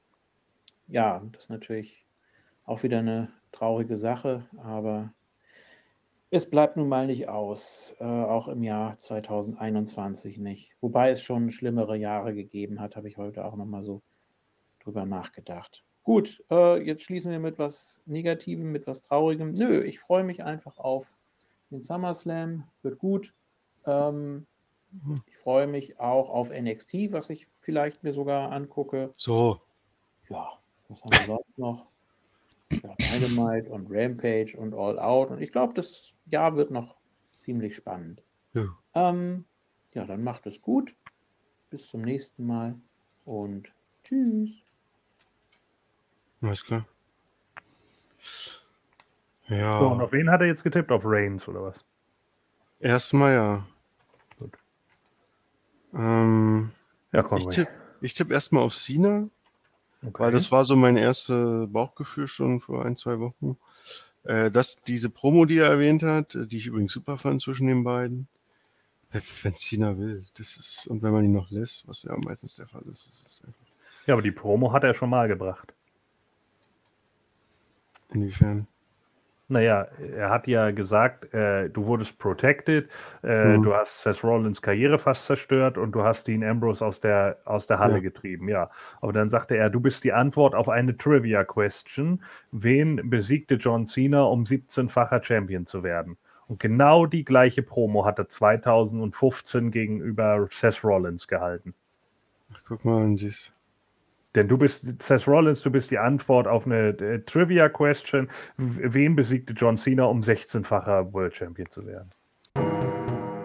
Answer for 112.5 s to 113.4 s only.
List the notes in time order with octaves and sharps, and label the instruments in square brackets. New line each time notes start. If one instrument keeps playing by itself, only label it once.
[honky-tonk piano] G#2 E3 G3 A#3 D#4 [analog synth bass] C#3
[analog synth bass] C3
B2